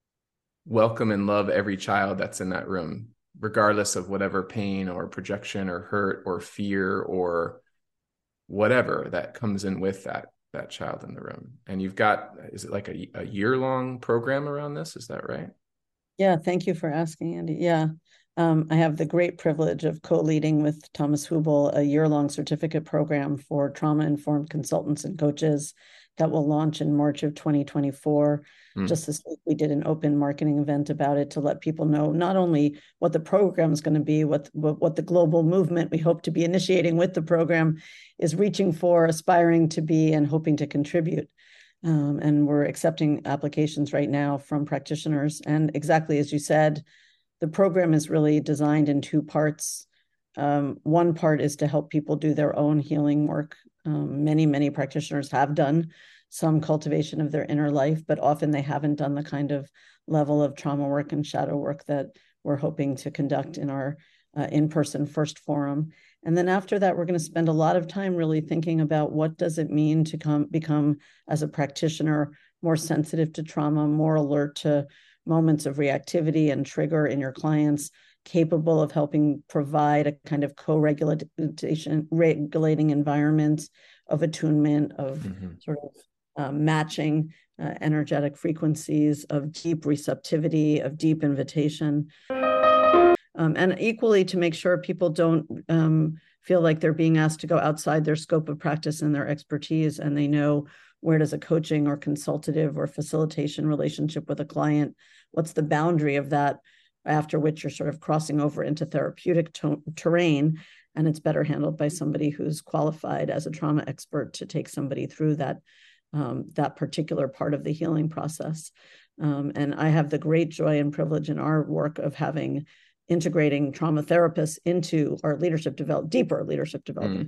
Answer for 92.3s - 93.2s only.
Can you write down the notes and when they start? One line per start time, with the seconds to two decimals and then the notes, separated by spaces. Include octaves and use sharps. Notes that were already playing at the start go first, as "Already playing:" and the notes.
Already playing: C4
92.43 D#5
92.63 D#5
92.83 D#5
92.93 F4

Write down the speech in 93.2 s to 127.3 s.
um, and equally to make sure people don't um, feel like they're being asked to go outside their scope of practice and their expertise and they know where does a coaching or consultative or facilitation relationship with a client what's the boundary of that after which you're sort of crossing over into therapeutic to- terrain and it's better handled by somebody who's qualified as a trauma expert to take somebody through that um, that particular part of the healing process um, and i have the great joy and privilege in our work of having integrating trauma therapists into our leadership develop deeper leadership development mm.